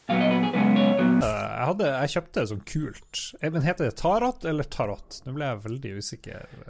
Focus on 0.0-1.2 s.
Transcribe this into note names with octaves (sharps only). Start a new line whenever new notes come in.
A#2 F#3 B3 F5
D#5
B4
G#4
F#2 C#3 G#3 B3 B4
C#5
A#2 F#3 B3